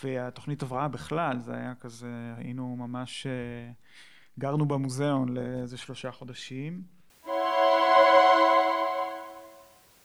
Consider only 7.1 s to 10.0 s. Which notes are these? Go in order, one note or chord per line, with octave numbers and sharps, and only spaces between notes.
E4 C#5 F#5 C6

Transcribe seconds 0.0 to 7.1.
והתוכנית הבראה בכלל, זה היה כזה, היינו ממש, גרנו במוזיאון לאיזה שלושה חודשים.